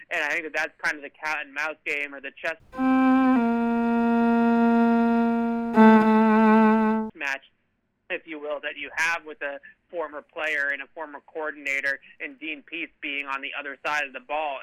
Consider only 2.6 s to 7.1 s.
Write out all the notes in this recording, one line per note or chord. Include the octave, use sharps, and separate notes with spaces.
C4
A#3
A3
A3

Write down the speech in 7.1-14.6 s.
match, if you will, that you have with a former player and a former coordinator and Dean Pees being on the other side of the ball.